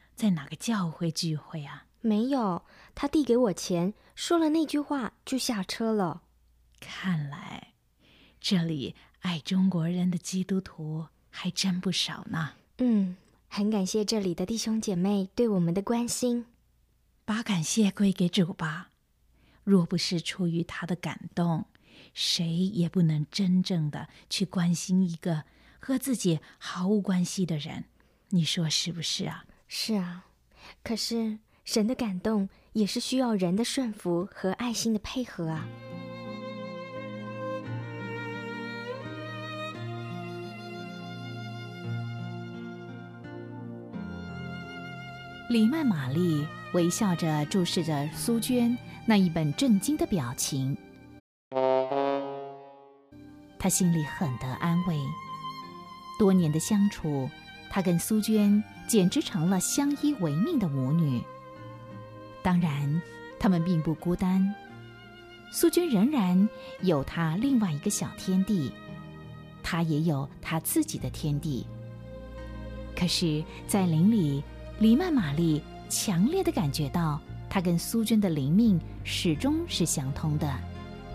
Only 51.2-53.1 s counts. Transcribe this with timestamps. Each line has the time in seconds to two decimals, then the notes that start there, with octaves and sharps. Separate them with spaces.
51.53 C3
51.91 C#3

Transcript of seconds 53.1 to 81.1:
她心里很得安慰。多年的相处，她跟苏娟简直成了相依为命的母女。当然。他们并不孤单，苏娟仍然有她另外一个小天地，她也有她自己的天地。可是，在林里，黎曼玛丽强烈的感觉到，她跟苏娟的灵命始终是相通的。